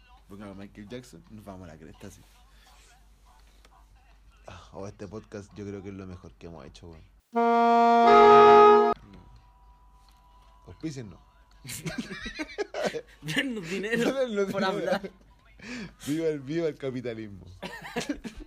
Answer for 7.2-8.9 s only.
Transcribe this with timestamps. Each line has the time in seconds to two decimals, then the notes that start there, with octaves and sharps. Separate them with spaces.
7.35 A#3
8.05 F4 G#4